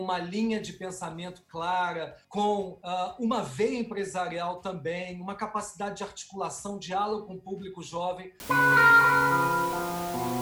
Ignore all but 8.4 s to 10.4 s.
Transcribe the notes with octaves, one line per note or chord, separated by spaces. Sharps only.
C#3 B4
B4
A#4
C#3
B4
F3
F3
B2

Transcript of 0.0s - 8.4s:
uma linha de pensamento clara, com uh, uma veia empresarial também, uma capacidade de articulação, diálogo com o público jovem.